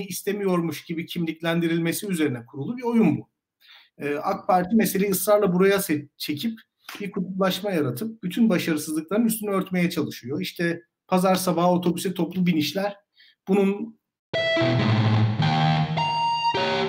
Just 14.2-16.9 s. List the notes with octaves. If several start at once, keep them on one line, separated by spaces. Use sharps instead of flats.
E5
B2 E4
A2 G#3
D#2 G5
A#5
G4 C#5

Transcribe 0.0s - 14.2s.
istemiyormuş gibi kimliklendirilmesi üzerine kurulu bir oyun bu. E, AK Parti meseleyi ısrarla buraya çekip bir kutuplaşma yaratıp bütün başarısızlıkların üstünü örtmeye çalışıyor. İşte pazar sabahı otobüse toplu binişler bunun